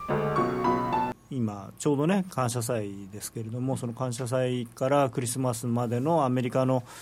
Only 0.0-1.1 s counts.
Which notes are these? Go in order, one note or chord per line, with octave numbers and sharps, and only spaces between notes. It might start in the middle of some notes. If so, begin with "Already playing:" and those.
Already playing: D6
D2 D3 G#3
C#2 B2 F#3 C#6
C#2 B2 F#3 B5
B2 F#3 A5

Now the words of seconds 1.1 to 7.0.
今ちょうどね感謝祭ですけれどもその感謝祭からクリスマスまでのアメリカの